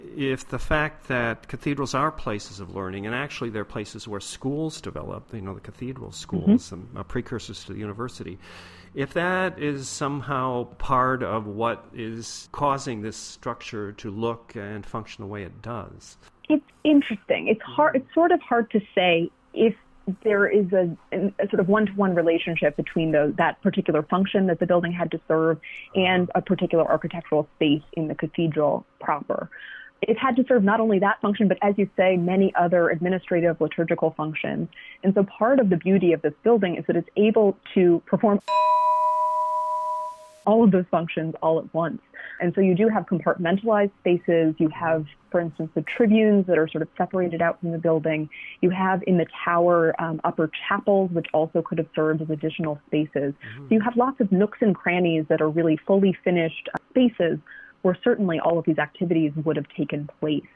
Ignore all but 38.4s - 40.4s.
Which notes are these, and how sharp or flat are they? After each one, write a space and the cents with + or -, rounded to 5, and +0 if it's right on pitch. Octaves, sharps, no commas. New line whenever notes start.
D#5 +0 B5 +0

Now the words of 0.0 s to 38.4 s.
if the fact that cathedrals are places of learning, and actually they're places where schools develop, you know, the cathedral schools, mm-hmm. uh, precursors to the university, if that is somehow part of what is causing this structure to look and function the way it does. It's interesting. It's hard. It's sort of hard to say if there is a, a sort of one-to-one relationship between the, that particular function that the building had to serve and a particular architectural space in the cathedral proper it had to serve not only that function, but as you say, many other administrative liturgical functions. And so part of the beauty of this building is that it's able to perform